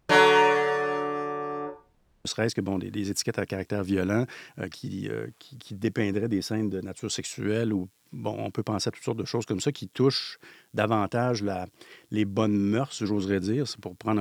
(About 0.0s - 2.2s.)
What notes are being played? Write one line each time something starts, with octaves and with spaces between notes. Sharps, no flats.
D3 F#3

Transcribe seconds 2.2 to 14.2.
serait-ce que bon, des, étiquettes à caractère violent qui, qui, qui, dépeindraient des scènes de nature sexuelle ou bon, on peut penser à toutes sortes de choses comme ça qui touchent davantage la, les bonnes mœurs, j'oserais dire, c'est pour prendre